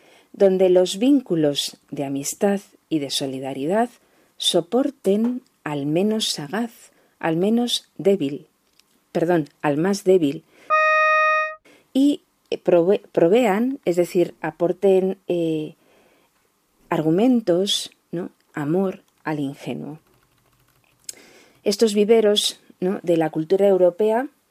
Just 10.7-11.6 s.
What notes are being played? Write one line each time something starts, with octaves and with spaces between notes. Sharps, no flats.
D#5